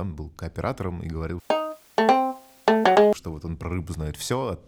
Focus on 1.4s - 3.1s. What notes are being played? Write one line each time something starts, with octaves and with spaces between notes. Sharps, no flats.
D#4
A3
C4
A3
F#3
G#3